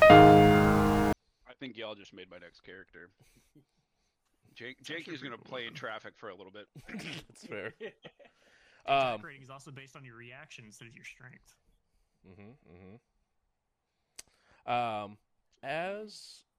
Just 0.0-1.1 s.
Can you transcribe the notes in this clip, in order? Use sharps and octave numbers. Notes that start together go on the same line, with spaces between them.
D#5
G#2 D#3 G#3 F5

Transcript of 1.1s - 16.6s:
I think y'all just made my next character. Jake, Jake is going to play in traffic for a little bit. That's fair. Attack Um, rating is also based on your reaction instead of your strength. Mm-hmm. Mm-hmm. Um, as